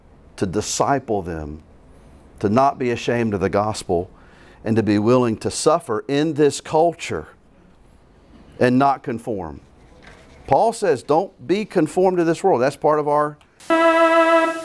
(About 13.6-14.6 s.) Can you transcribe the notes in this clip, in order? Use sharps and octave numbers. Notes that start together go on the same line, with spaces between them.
E4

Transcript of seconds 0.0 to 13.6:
to disciple them, to not be ashamed of the gospel, and to be willing to suffer in this culture and not conform. Paul says, don't be conformed to this world. That's part of our